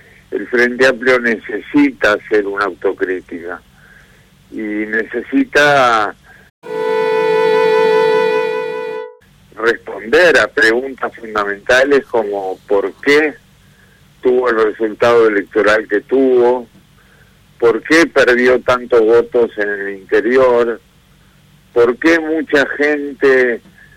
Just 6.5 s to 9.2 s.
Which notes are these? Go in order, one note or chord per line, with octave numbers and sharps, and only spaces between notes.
A4 B4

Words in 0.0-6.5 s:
el Frente Amplio necesita hacer una autocrítica y necesita